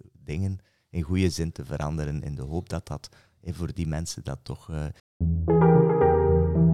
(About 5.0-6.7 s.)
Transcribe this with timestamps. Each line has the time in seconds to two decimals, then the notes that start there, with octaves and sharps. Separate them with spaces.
5.21 E2
5.48 E3 G#4
5.61 G4 A#4
5.75 C#3
5.89 G#4
6.01 E2 G4 A#4
6.28 E2
6.55 E3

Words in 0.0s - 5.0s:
dingen in goede zin te veranderen in de hoop dat dat eh, voor die mensen dat toch eh,